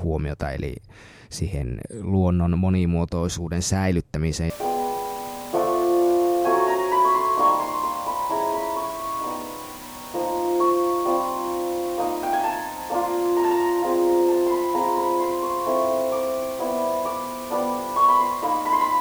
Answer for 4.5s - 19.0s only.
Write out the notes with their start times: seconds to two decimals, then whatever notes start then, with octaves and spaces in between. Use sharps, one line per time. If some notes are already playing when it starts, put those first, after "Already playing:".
Already playing: D5
4.60 G#3 B3 D4 G5
5.53 F3 A3 D4 F#5
6.44 F#3 A3 C#4 G#5
6.67 A#5
6.92 B5
7.05 C#6
7.15 C6
7.37 G3 A#3 D#4 C#6
7.60 C6
7.83 C6
8.06 B5
8.29 G#3 C#4 E4 A#5
8.53 B5
8.76 C#6
9.21 G3 B3 D#4
10.14 F3 A#3 D#4
10.60 C#6
11.05 G3 C4 F4
11.98 A#3 D#4
12.23 G5
12.33 G#5
12.44 A5
12.90 A#3 D4 F4
13.37 A#5
13.44 A5
13.51 A#5
13.82 G#3 C4 F4
14.28 A5
14.46 B5 C6
14.74 G#3 C4 F4 A#5
14.97 B5
15.20 C6
15.43 C#6
15.66 A3 C4 E4
16.12 D6
16.59 G3 B3 E4
17.05 D6
17.51 G3 B3 D4
17.96 C#6
18.09 B5
18.20 C6
18.42 A#3 D#4 B5
18.65 B5
18.73 C6
18.81 B5